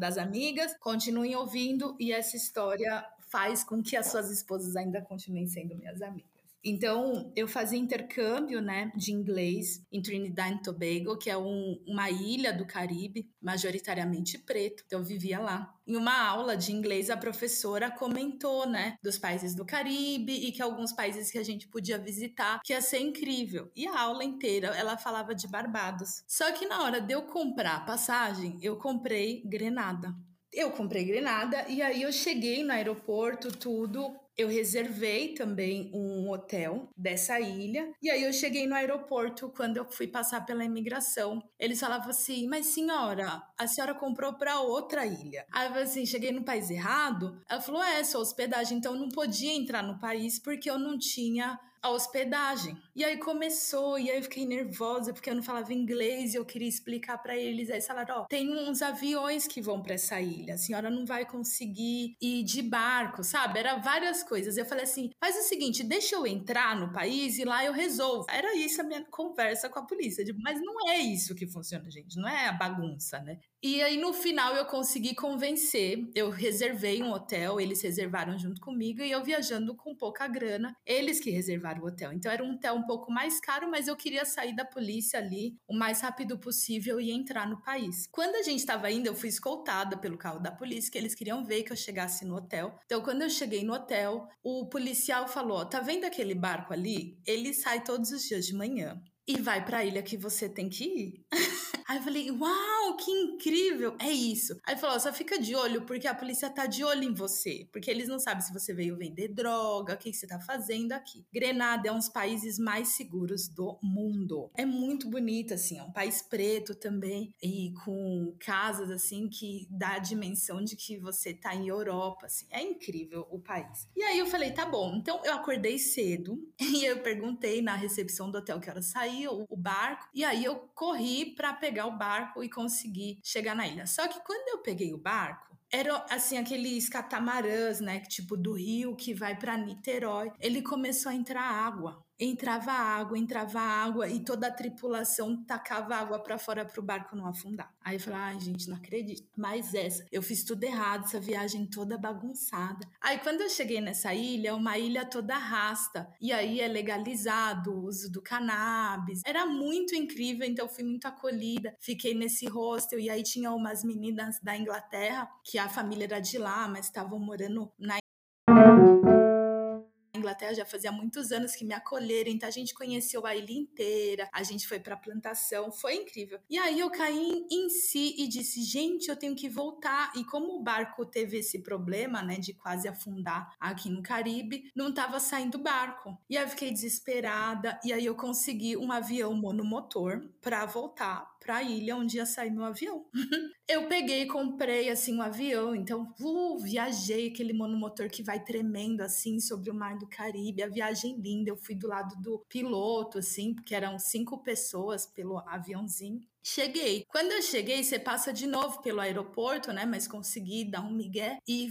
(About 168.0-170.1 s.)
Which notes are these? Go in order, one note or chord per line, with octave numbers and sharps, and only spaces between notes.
A#3
A3
A#3
F#3
F#3
A3